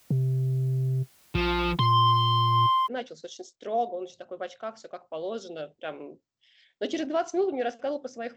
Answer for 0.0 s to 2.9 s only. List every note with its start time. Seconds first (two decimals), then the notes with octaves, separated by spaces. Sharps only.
0.10 C3
1.35 A#1 F3
1.79 A#2 C6